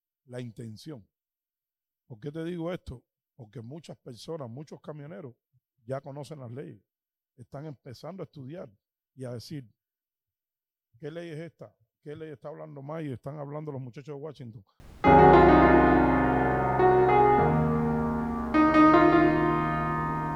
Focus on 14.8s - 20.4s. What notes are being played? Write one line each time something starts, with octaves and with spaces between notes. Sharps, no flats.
C2 C3 D#3 F#3 C#4 G#4
F#4
F4
D#4
F4
F#4
G#4
D#2 D#3 A#3
D#4
D#4
F4
F4